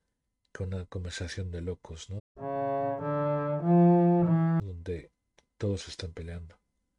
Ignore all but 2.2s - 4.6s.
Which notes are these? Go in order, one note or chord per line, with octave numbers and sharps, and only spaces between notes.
C#3
D3
F3
E3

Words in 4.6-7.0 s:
Donde todos están peleando.